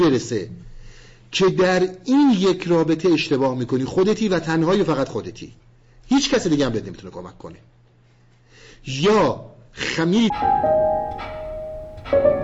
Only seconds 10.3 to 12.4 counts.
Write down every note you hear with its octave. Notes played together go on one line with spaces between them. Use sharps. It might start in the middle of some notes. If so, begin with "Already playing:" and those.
Already playing: G#5
G5
D#5
C#5
D5